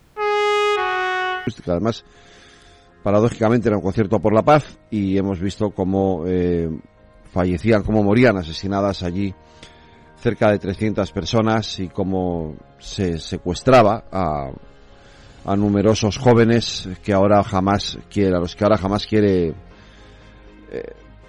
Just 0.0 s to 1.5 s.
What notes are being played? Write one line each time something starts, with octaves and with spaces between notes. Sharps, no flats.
G#4
F#4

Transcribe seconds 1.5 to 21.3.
que además paradójicamente era un concierto por la paz y hemos visto cómo eh, fallecían, cómo morían asesinadas allí cerca de 300 personas y cómo se secuestraba a a numerosos jóvenes que ahora jamás quiere, a los que ahora jamás quiere eh,